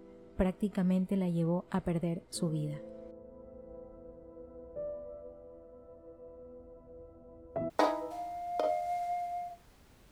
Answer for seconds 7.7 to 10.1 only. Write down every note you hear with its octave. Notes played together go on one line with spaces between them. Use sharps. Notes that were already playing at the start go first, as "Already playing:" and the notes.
D#4 E4 G#4 B4
F5
D#5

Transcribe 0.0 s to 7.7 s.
prácticamente la llevó a perder su vida.